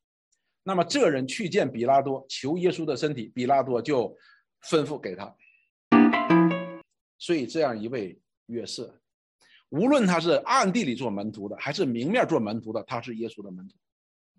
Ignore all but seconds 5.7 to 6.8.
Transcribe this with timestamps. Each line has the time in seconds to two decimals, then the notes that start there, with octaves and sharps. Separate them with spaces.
5.92 A#3 B3 D4 E4 G4
6.13 E5 F5 B5 C6
6.30 F3 E4
6.51 C#5